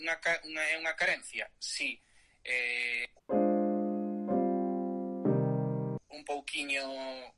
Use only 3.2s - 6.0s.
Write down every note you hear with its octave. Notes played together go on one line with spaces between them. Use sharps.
G#3 D4 F4 G#4 C5
G3 C4 F4 C5
C3 D#3 G3